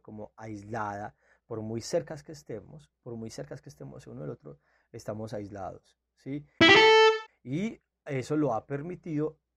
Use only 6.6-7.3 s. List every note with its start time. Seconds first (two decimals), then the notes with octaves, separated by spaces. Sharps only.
6.61 E4
6.69 G4
6.76 A4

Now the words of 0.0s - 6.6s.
Como aislada, por muy cercas que estemos, por muy cercas que estemos uno del otro, estamos aislados, ¿sí?